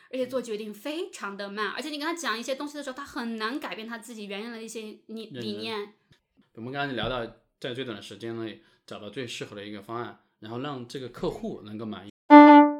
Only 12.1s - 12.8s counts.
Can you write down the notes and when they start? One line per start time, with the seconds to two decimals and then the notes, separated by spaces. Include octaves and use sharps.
12.31 D4